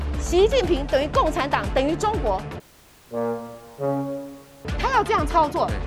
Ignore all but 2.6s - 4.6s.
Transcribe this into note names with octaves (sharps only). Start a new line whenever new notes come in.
A#2
C#3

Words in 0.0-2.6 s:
习近平等于共产党，等于中国，